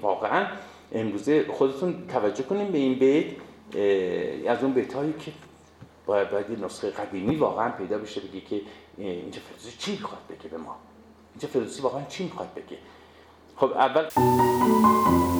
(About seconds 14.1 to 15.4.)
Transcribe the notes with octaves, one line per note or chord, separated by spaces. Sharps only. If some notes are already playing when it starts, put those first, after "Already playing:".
B2 A5
A#5
F#3 A3 B5
C6
F2 B5